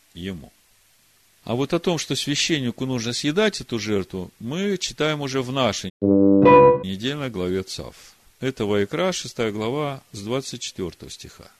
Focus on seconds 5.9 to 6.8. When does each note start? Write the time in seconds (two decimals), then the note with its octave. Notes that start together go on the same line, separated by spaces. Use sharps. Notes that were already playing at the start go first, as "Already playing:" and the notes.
6.02 G2
6.42 C#2 B4